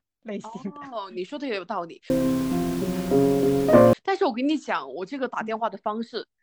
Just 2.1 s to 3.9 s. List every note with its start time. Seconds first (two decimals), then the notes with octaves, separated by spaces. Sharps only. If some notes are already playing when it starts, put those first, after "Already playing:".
Already playing: C3 E3 C5
2.21 C3
2.51 F3
2.82 F#3
3.11 C#3
3.43 C#3
3.68 D#5
3.73 A#2 C5 D5